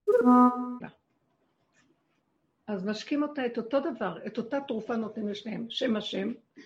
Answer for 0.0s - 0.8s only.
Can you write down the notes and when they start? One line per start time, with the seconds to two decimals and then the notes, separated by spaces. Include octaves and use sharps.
0.08 G#4
0.13 B4
0.18 A#4
0.23 B3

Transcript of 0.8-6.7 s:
בה. אז משקים אותה את אותו דבר, את אותה תרופה נותנים לשניהם. שם השם,